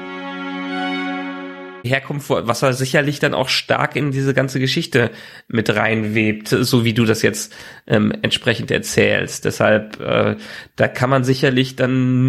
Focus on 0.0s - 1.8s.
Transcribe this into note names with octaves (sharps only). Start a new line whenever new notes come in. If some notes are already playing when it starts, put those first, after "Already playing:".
Already playing: F#3 C#4
F#5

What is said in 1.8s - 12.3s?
Herkunft, was er sicherlich dann auch stark in diese ganze Geschichte mit reinwebt, so wie du das jetzt ähm, entsprechend erzählst. Deshalb, äh, da kann man sicherlich dann